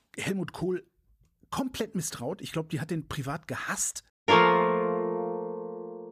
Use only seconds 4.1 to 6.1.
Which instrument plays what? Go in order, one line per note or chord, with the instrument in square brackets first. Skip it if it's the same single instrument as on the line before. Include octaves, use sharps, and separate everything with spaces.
[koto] F3 A3 A#3 F4 A#4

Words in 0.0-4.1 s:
Helmut Kohl komplett misstraut. Ich glaube, die hat den privat gehasst.